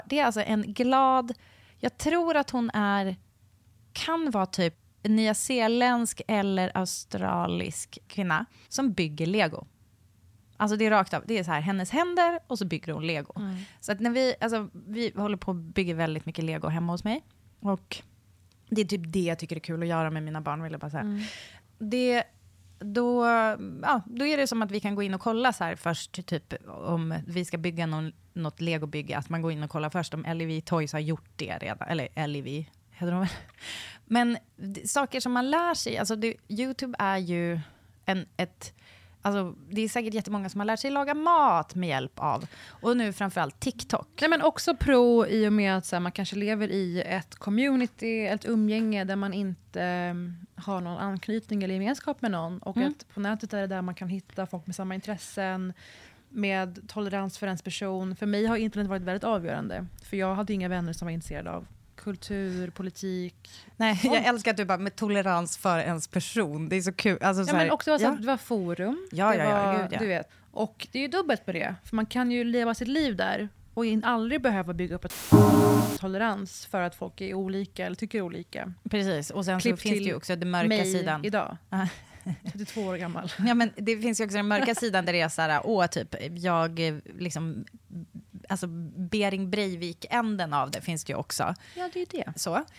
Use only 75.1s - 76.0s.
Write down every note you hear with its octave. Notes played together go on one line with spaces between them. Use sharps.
A#1 G#2